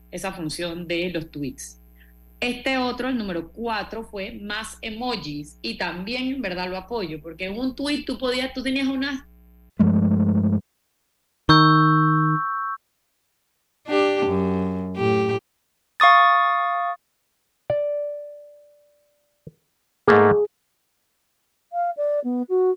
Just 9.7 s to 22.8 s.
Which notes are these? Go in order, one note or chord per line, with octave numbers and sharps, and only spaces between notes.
G2 F3 G#3 A3
D#3 C#6 E6 G6
D4 G4
F#2
A2 G4
F5 C#6 D#6 A6
D5
G#2 A3 A#3 G#4
F5
D5
B3
F#4